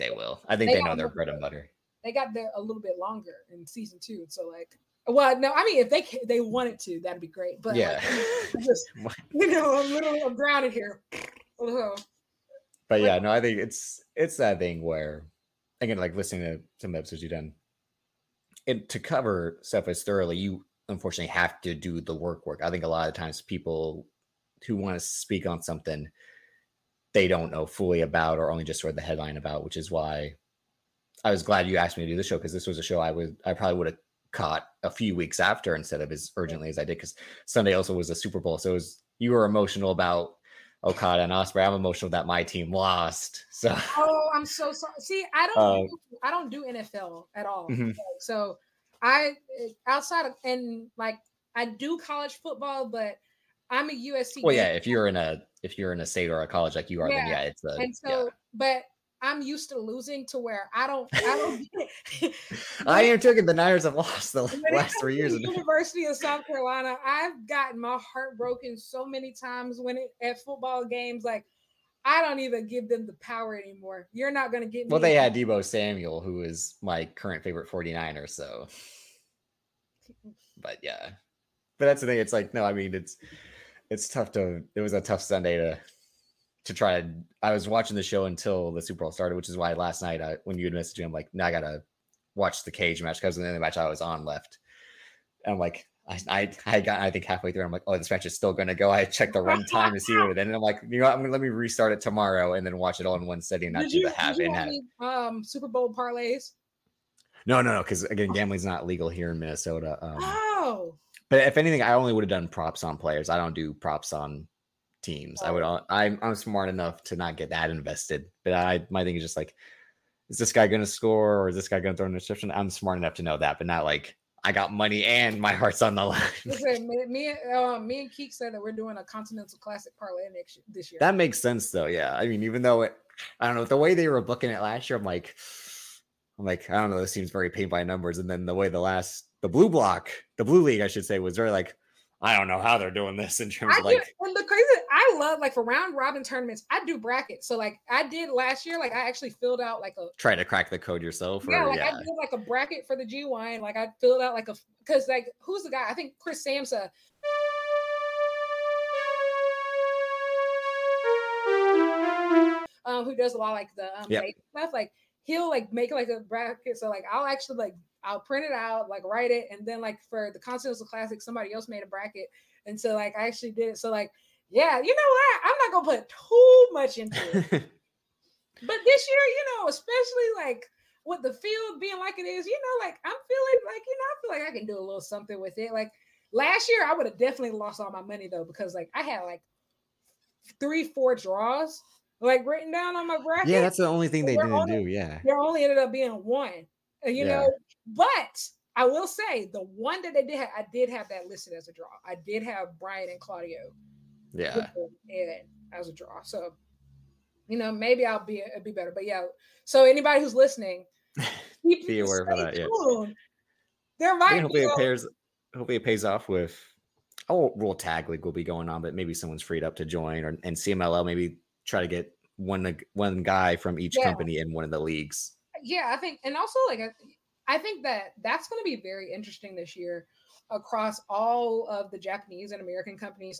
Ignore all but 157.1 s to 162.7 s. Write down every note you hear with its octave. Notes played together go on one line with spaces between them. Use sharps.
D5
C#5
C#5
A#4
G4
E4
F4
E4